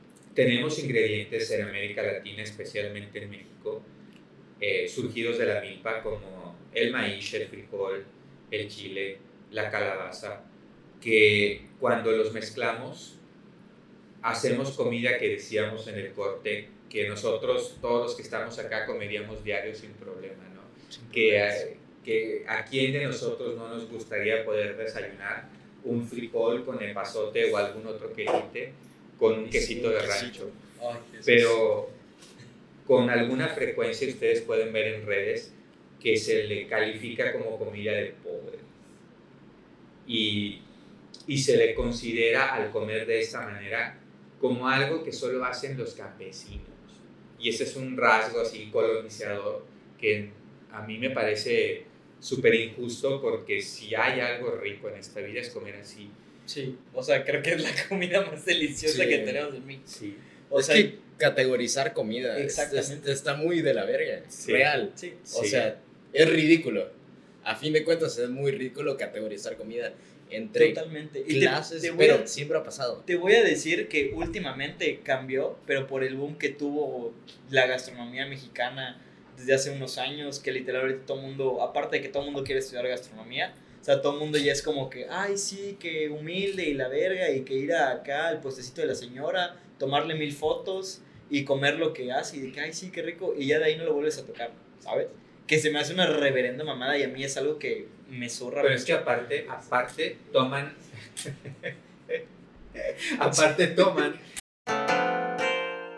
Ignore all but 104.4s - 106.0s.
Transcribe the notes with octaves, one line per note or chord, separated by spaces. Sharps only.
C#3 A3 B3
F3 G3 B3 D4
F3 A#4 C5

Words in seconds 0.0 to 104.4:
tenemos ingredientes en América Latina especialmente en México eh, surgidos de la milpa como el maíz, el frijol, el chile, la calabaza que cuando los mezclamos hacemos comida que decíamos en el corte que nosotros, todos los que estamos acá, comeríamos diario sin problema, ¿no? Que, eh, que a quién de nosotros no nos gustaría poder desayunar un frijol con epazote o algún otro quesite con un quesito de rancho. Pero con alguna frecuencia ustedes pueden ver en redes que se le califica como comida de pobre. Y, y se le considera al comer de esta manera como algo que solo hacen los campesinos. Y ese es un rasgo así colonizador que a mí me parece súper injusto porque si hay algo rico en esta vida es comer así. Sí, o sea, creo que es la comida más deliciosa Sí. que tenemos en mí. Sí. O es sea, que categorizar comida Exactamente. es- está muy de la verga. Sí. Real. sí. O sea, es ridículo. A fin de cuentas es muy ridículo categorizar comida entre Totalmente. Y te- clases, te pero a- siempre ha pasado. Te voy a decir que últimamente cambió, pero por el boom que tuvo la gastronomía mexicana desde hace unos años, que literal ahorita todo el mundo, aparte de que todo el mundo quiere estudiar gastronomía, o sea, todo el mundo ya es como que, ay, sí, que humilde y la verga, y que ir a acá al puestecito de la señora, tomarle mil fotos y comer lo que hace, y de que, ay, sí, qué rico, y ya de ahí no lo vuelves a tocar, ¿sabes? Que se me hace una reverenda mamada y a mí es algo que me zurra. Pero es que aparte, aparte toman, aparte toman